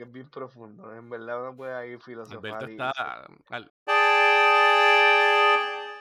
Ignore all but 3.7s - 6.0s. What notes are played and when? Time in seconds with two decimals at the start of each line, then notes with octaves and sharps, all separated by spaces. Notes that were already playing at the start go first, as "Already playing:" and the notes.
3.88 G#4 D5 G5 A5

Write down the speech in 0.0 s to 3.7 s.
es bien profundo. En verdad uno puede ir filosofar Alberto y está, al-